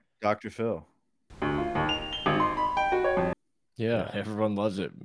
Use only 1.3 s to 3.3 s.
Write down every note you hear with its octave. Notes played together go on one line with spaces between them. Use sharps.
D2
F4
D#2
F7
G7
G#1
C6
B5
G5
F#4
C#5
F2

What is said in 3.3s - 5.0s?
Yeah, Yeah. everyone loves it.